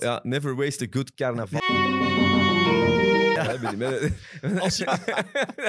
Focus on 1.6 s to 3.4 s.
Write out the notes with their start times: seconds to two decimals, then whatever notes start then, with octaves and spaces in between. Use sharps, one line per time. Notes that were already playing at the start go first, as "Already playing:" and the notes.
Already playing: F#4
1.69 G2
1.85 C4
2.00 G2 F#4
2.17 G2
2.33 G2
2.48 F3
2.65 A2 A#4
2.81 A#1
2.97 G3
3.12 E3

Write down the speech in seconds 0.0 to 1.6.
Ja, never waste a good carnaval.